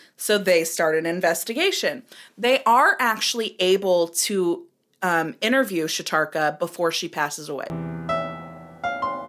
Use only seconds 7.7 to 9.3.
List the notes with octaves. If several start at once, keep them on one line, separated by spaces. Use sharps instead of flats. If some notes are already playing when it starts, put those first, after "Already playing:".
Already playing: E2 C3 E3
E5
F5
C6